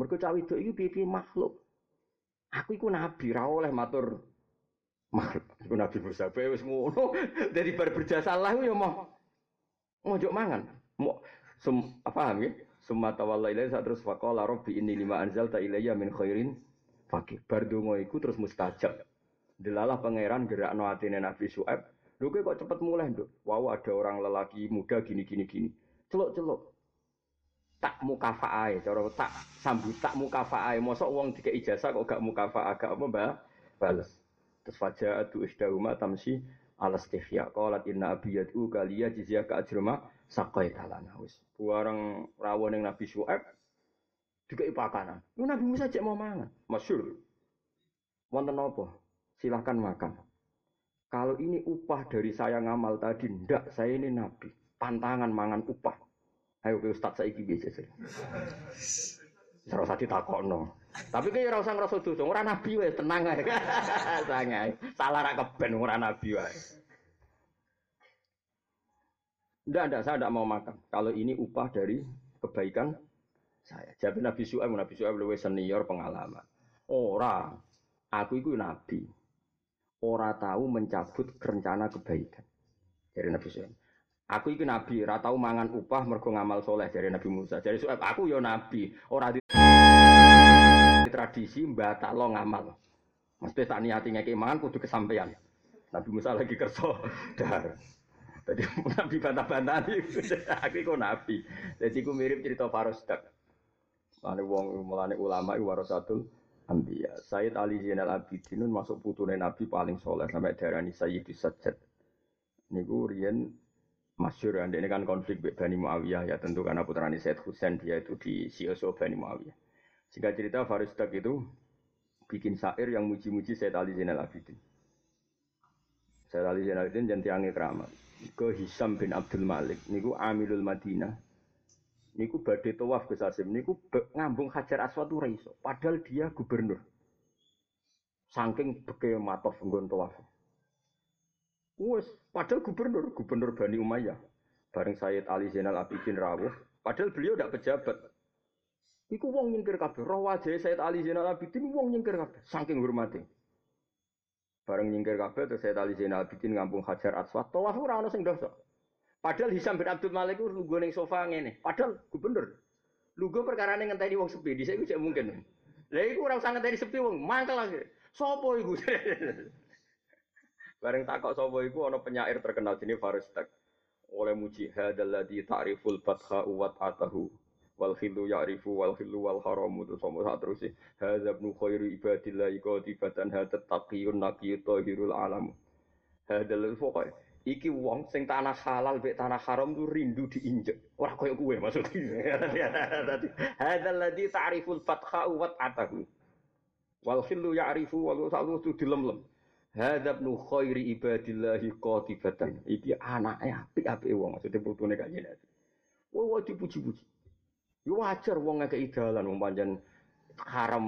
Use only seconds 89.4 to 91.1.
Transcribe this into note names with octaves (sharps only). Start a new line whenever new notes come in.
D2 G#5 G#6